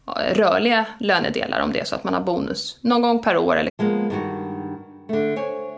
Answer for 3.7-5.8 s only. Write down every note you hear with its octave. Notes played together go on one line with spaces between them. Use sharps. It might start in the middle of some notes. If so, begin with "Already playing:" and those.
F3 G#3 A#3 B3
G2 D#3 F#4
D3 A3
C5 C#5 G#5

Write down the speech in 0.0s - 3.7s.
rörliga lönedelar om det är så att man har bonus någon gång per år eller